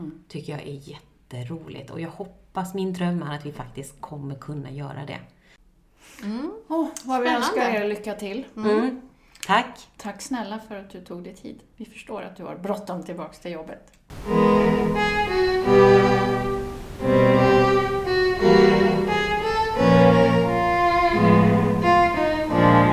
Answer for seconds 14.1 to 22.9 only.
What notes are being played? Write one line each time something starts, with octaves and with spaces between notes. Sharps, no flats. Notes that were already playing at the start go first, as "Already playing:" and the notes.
E3 G#3 B3 A#4
G#4
F#4
B2 G3 B3 G4
B2 G3 C4
G4
F#4
E3 G3 A#3 F#4
G#4
A4
A#2 F3 A#3 C#4 B4
A#4
F4
A2 F3 G#3 B3
F4
D#4
A#2 F3 G#3 D4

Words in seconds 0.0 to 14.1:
tycker jag är jätteroligt. Och jag hoppas, min dröm är att vi faktiskt kommer kunna göra det. Oh, vad vi Spännande. önskar er lycka till. Mm. Tack! Tack snälla för att du tog dig tid. Vi förstår att du har bråttom tillbaks till jobbet.